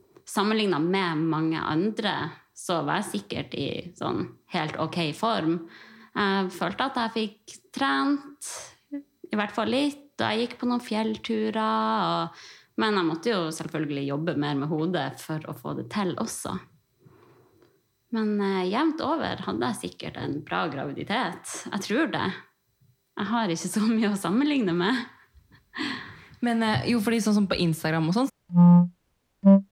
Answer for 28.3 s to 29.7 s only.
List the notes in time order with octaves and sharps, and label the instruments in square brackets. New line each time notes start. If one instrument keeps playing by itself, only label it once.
[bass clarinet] F3
G3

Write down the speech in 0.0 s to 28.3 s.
Sammenligna med mange andre, så var jeg sikkert i sånn helt ok form. Jeg følte at jeg fikk trent, i hvert fall litt, og jeg gikk på noen fjellturer. Og, men jeg måtte jo selvfølgelig jobbe mer med hodet for å få det til også. Men eh, jevnt over hadde jeg sikkert en bra graviditet. Jeg tror det. Jeg har ikke så mye å sammenligne med. Men eh, jo, fordi sånn som på Instagram og sånn,